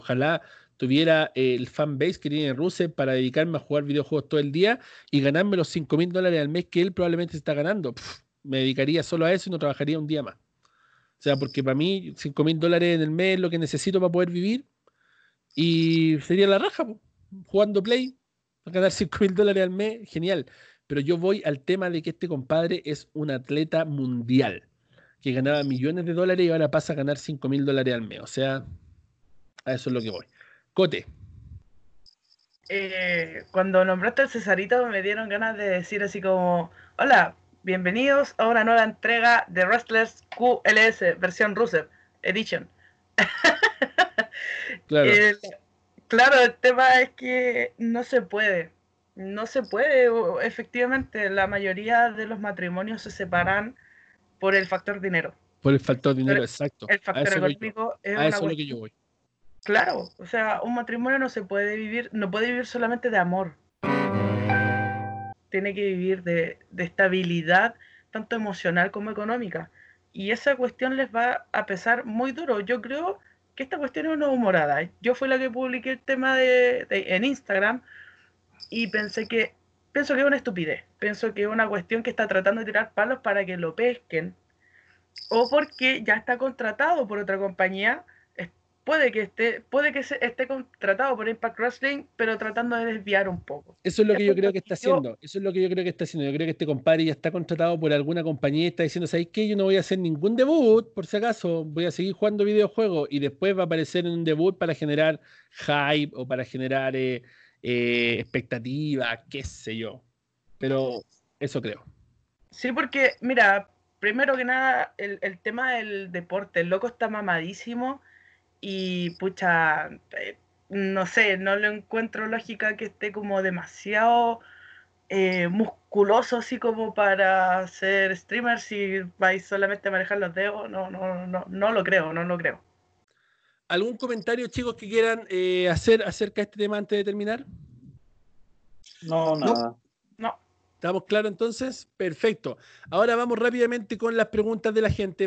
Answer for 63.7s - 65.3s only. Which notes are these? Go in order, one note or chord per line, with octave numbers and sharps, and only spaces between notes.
C#3 G3 B3
G#2 B2
G5 G6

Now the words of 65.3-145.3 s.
tiene que vivir de, de estabilidad, tanto emocional como económica. Y esa cuestión les va a pesar muy duro. Yo creo que esta cuestión es una humorada. Yo fui la que publiqué el tema de, de- en Instagram y pensé que, pienso que es una estupidez. Pienso que es una cuestión que está tratando de tirar palos para que lo pesquen. O porque ya está contratado por otra compañía. Puede que esté, puede que se- esté contratado por Impact Wrestling, pero tratando de desviar un poco. Eso es lo que yo creo que está haciendo. Eso es lo que yo creo que está haciendo. Yo creo que este compadre ya está contratado por alguna compañía y está diciendo, ¿sabéis qué? Yo no voy a hacer ningún debut, por si acaso. Voy a seguir jugando videojuegos y después va a aparecer en un debut para generar hype o para generar eh, eh, expectativa, qué sé yo. Pero eso creo. Sí, porque, mira, primero que nada, el, el tema del deporte, el loco está mamadísimo y, pucha, eh, no sé, no le encuentro lógica que esté como demasiado eh, musculoso así como para ser streamer si vais solamente a manejar los dedos. No, no, no, no lo creo, no lo creo. ¿Algún comentario, chicos, que quieran eh, hacer acerca de este tema antes de terminar? No, nada. No, ¿Estamos claros entonces? Perfecto. Ahora vamos rápidamente con las preguntas de la gente.